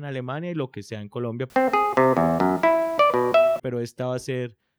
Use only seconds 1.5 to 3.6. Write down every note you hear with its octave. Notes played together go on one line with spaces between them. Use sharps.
C4
G#4
C3
E2
F#2
E4
D5
B2
E5